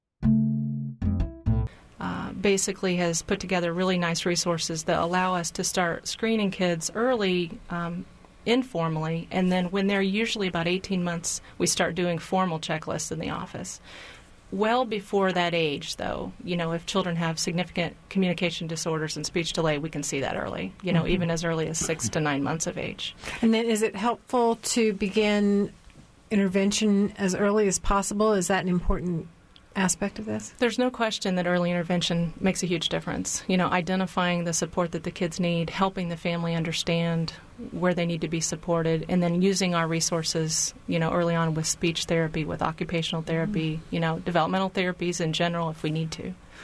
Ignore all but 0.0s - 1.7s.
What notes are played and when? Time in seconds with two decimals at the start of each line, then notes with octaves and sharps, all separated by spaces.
0.23 C#3 A3
1.02 F2 G#3
1.20 E4
1.46 B1 A2